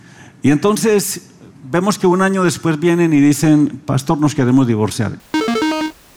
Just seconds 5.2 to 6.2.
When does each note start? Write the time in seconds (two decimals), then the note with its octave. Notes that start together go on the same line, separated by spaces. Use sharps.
5.34 D#4
5.41 A4
5.48 A#3
5.55 A4
5.62 D#4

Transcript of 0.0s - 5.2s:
Y entonces vemos que un año después vienen y dicen, pastor, nos queremos divorciar.